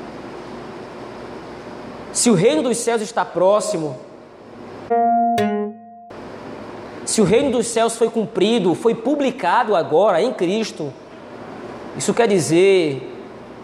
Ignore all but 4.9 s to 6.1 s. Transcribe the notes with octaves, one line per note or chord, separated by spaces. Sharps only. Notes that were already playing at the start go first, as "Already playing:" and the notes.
Already playing: A#3
G#3